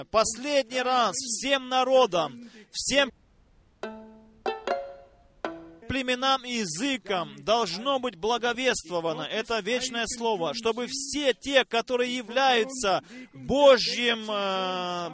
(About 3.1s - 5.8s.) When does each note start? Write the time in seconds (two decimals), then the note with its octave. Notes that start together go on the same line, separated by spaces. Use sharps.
3.83 A3
4.46 A4 G5
4.67 C#5 F5
5.45 E3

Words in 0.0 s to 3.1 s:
последний раз всем народам, всем